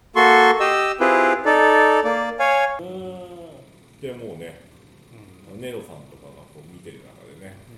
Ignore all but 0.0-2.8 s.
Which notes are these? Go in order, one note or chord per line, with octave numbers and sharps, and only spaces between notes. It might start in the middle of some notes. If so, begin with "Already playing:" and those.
A#3 F#4 A4 C6 C#6
G4 D#5 E6
C4 E4 F4 G4 G#4 B4
D#4 A4 D5
A#3 D5
C#5 F5 G#5